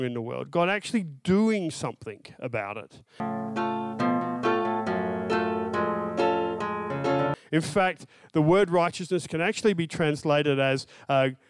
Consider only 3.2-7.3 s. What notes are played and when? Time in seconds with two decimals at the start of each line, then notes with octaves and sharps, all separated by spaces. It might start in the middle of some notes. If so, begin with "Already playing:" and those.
Already playing: A2 C#3 F3
3.56 A3 F4 A4
3.99 B2 F3
4.21 B2
4.43 A2 A3 F4 A4
4.65 A2
4.86 F#2 F3
5.30 A3 F4 A4
5.73 F2 G#3
6.17 C#4 F4 A4
6.60 G#3
6.90 C#3
7.04 C#3 C#4 F4 A4
7.19 D3